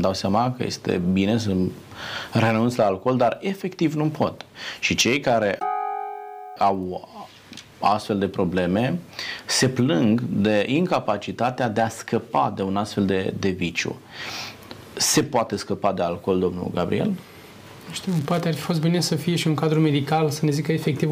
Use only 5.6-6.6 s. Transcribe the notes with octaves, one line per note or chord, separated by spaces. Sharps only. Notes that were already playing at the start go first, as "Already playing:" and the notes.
G#4 F#5 G5